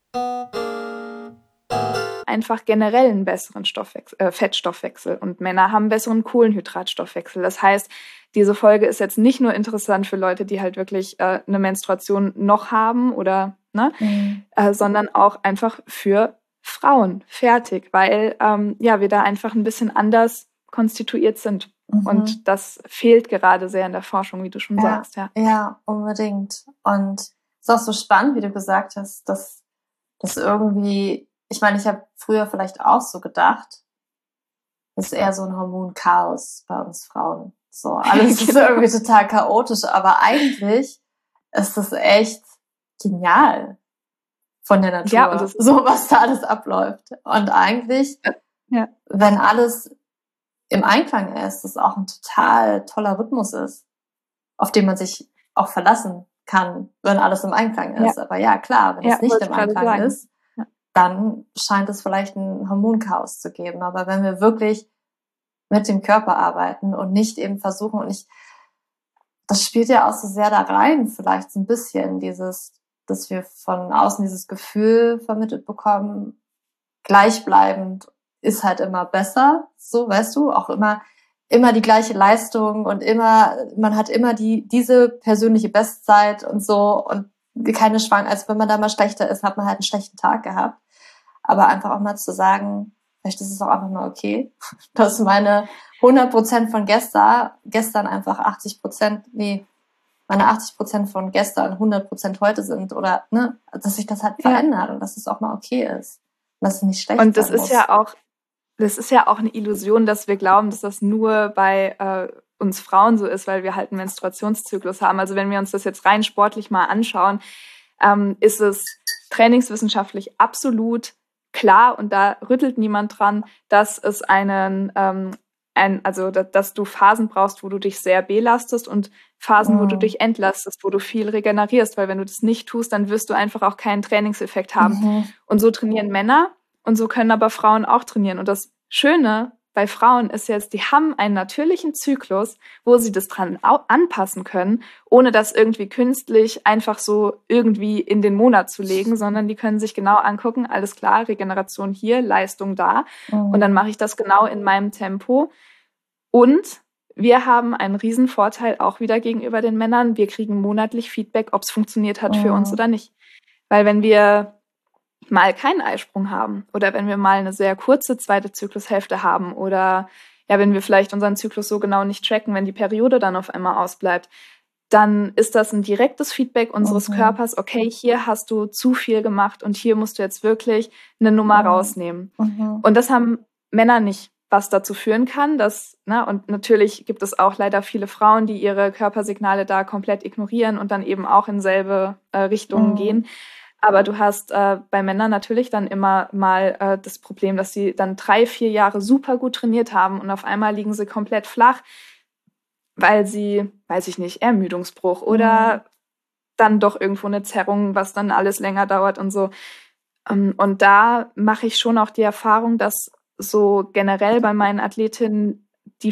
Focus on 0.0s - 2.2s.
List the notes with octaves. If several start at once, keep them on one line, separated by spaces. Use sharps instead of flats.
B3
G#3 A#3 D4
A1 D#2 B3 E4 G4 G#5
F4 G4 A4 B4